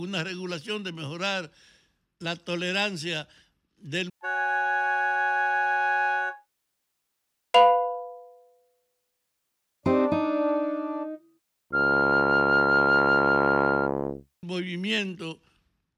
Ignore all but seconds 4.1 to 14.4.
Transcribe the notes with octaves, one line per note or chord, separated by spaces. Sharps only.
F#4 C#5 G#5
B4 F5 B5 F7
C4 D4 D#4 G4
D#4
C#2 F6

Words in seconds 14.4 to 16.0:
movimiento